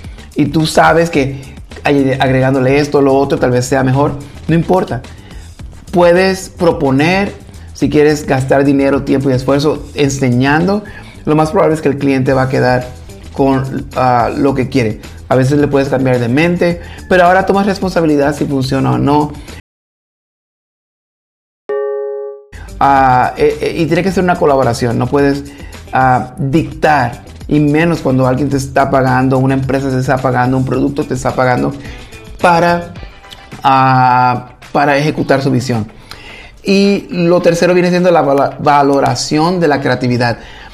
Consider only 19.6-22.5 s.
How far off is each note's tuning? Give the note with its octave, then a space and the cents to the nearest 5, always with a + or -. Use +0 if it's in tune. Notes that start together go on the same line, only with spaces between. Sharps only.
G#4 +0 C#5 -10